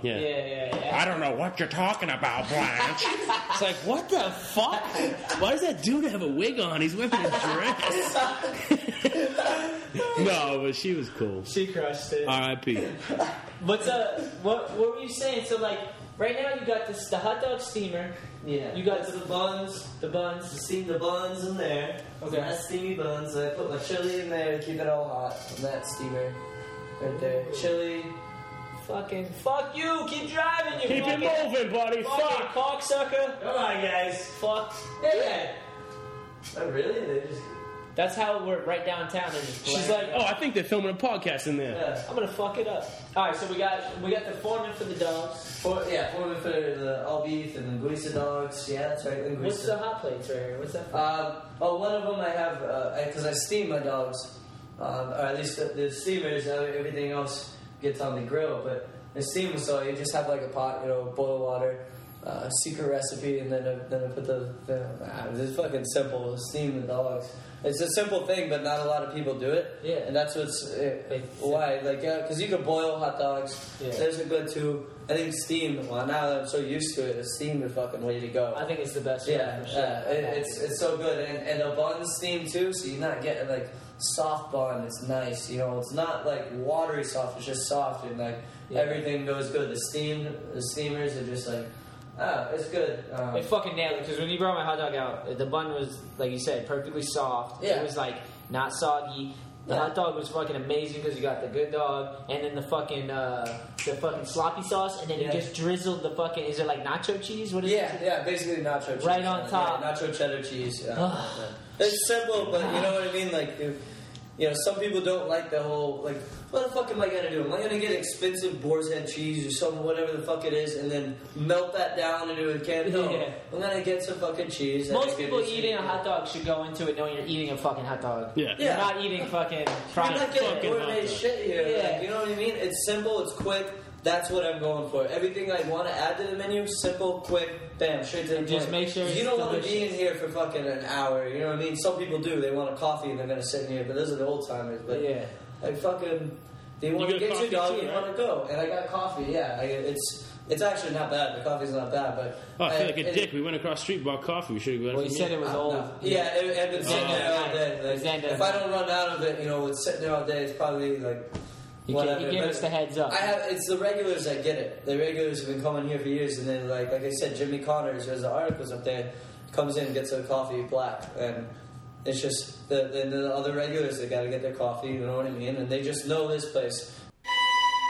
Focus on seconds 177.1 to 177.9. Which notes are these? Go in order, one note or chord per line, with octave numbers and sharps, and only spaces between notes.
B5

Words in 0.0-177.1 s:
Yeah, Yeah. yeah, yeah. I don't know what you're talking about, Blanche. it's like, what the fuck? Why does that dude have a wig on? He's wearing a dress. no, but she was cool. She crushed it. R.I.P. What's uh? What What were you saying? So like, right now you got this the hot dog steamer. Yeah. You got the buns. The buns. Steam the buns in there. Okay. That's steamy buns. I put my chili in there to keep it all hot. On that steamer. Right there. Chili. Fucking fuck you! Keep driving, you Keep fucking, it moving, buddy. fucking Fuck. cocksucker! Come on, guys. Fuck. Yeah. Oh, really? They just. That's how we're right downtown. They're just She's like, oh, I think they're filming a podcast in there. Yeah. I'm gonna fuck it up. All right, so we got we got the foreman for the dogs. For, yeah, for, for the all beef and the linguiça dogs. Yeah, that's right. Linguiça. What's the hot plates right here? What's that? For? Um, oh, one of them I have because I steam my dogs, um, or at least the, the steamers. uh, Everything else gets on the grill, but the steam. So you just have like a pot, you know, boil water, uh, secret recipe, and then I, then I put the. the ah, it's fucking simple. Steam the dogs. It's a simple thing, but not a lot of people do it. Yeah. and that's what's uh, They- why. Like, because you can boil hot dogs. Yeah. There's a good too. I think steam. Well, now that I'm so used to it, steam is fucking way to go. I think it's the best. Yeah, sure. yeah, it, it's it's so good, and and the bun steam too. So you're not getting like soft bun. It's nice, you know. It's not like watery soft. It's just soft, and like Yeah. everything goes good. The steam, the steamers are just like, ah, it's good. Um, It fucking nailed it because when you brought my hot dog out, the bun was like you said, perfectly soft. Yeah. It was like not soggy. The Yeah. hot dog was fucking amazing because you got the good dog and then the fucking uh, the fucking sloppy sauce and then Yeah. you just drizzled the fucking is it like nacho cheese? What is yeah, it? yeah, basically nacho cheese. Right on Yeah, top. nacho cheddar cheese. Yeah, yeah. It's simple, but you know what I mean. Like, if, you know, some people don't like the whole like. What the fuck am I gonna do? Am I gonna get expensive boar's head cheese or some whatever the fuck it is, and then melt that down into a can? No, Yeah. I'm gonna get some fucking cheese. Most people this- eating a hot dog should go into it knowing you're eating a fucking hot dog. Yeah. You're not eating fucking You're fried not getting gourmet shit here. Yeah. Like, you know what I mean? It's simple, it's quick. That's what I'm going for. Everything I want to add to the menu, simple, quick, bam, straight to the And just point. make sure you it's don't want to be in here for fucking an hour. You know what I mean? Some people do. They want a coffee and they're gonna sit in here. But those are the old timers. But Yeah. like fucking, they want You to get your dog? too, you right? want to go? And I got coffee. Yeah, I, it's it's actually not bad. The coffee's not bad, but Oh, I feel like a it- dick. We went across the street, bought coffee. We should have got Well, it you said it was Uh, old. no. Yeah, it, it, it's sitting Oh. there all day. Like, if I don't run out of it, you know, it's sitting there all day. It's probably like You, whatever. can, you give us the heads up. I have. It's the regulars that get it. The regulars have been coming here for years, and then like like I said, Jimmy Connors. There's the articles up there. Comes in, and gets a coffee black, and it's just the the, the other regulars. They got to get their coffee. You know what I mean? And they just know this place.